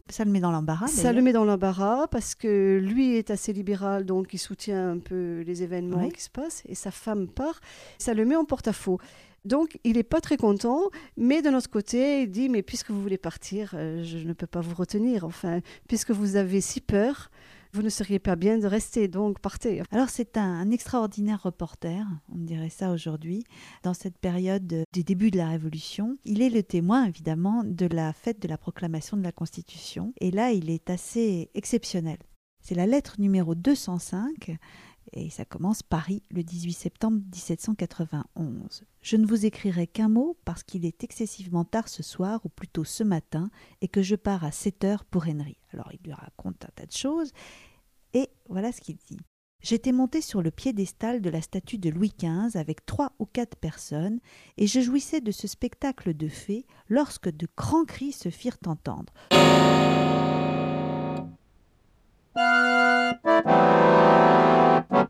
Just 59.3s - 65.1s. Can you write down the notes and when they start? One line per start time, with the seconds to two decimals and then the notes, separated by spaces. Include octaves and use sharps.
59.31 C2 F#2 A#2 D#3 F#3 G#3
62.37 B3 F5 F6 F#6
63.26 A3 E4 D5
63.46 E3 F#3 G3 A3 B3 C4
64.92 D3 F#3 G3 A3 B3 C#4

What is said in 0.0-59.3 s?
Ça le met dans l'embarras. Ça le met dans l'embarras parce que lui est assez libéral, donc il soutient un peu les événements qui se passent. Et sa femme part. Ça le met en porte-à-faux. Donc, il n'est pas très content, mais d'un autre côté, il dit, mais puisque vous voulez partir, euh, je ne peux pas vous retenir. Enfin, puisque vous avez si peur, vous ne seriez pas bien de rester, donc partez. Alors c'est un, extraordinaire reporter, on dirait ça aujourd'hui, dans cette période du début de la Révolution. Il est le témoin évidemment de la fête de la proclamation de la Constitution, et là il est assez exceptionnel. C'est la lettre numéro 205 Et ça commence Paris le 18 septembre 1791. Je ne vous écrirai qu'un mot parce qu'il est excessivement tard ce soir, ou plutôt ce matin, et que je pars à 7 heures pour Henry. Alors il lui raconte un tas de choses, et voilà ce qu'il dit. J'étais monté sur le piédestal de la statue de Louis XV avec trois ou quatre personnes, et je jouissais de ce spectacle de fées lorsque de grands cris se firent entendre.